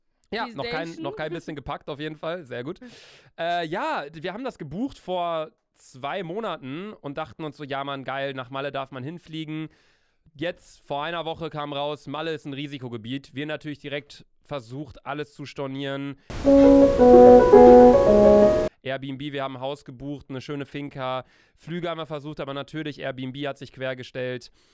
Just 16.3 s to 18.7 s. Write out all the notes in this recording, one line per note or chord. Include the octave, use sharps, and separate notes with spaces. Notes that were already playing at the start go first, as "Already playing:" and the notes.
C#4 C#5
B4
C#5
B3 B4
F#4
C#5
B4
B3 G#4
F#4
B4
C#5
G#3 D#5
C#5
D#5